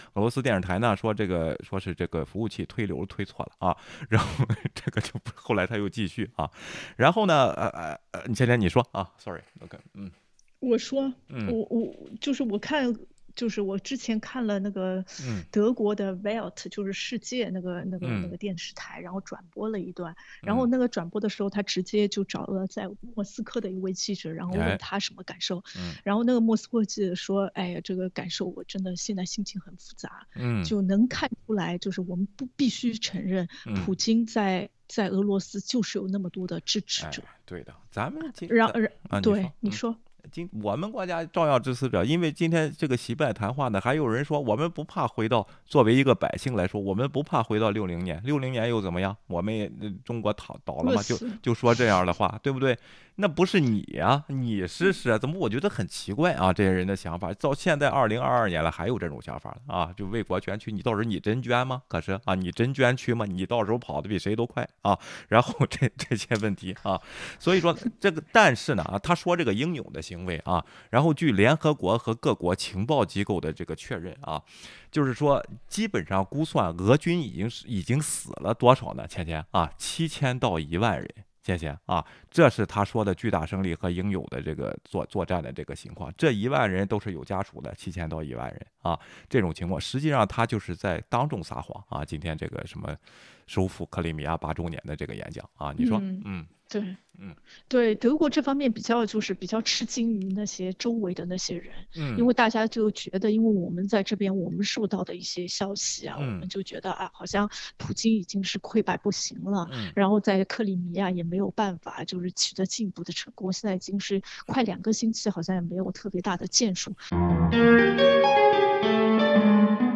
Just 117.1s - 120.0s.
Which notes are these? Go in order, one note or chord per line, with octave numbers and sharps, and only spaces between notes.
F2
E2
A#3
G4
C#5
G#5
G#4
G4
A3
D5
G#3
B3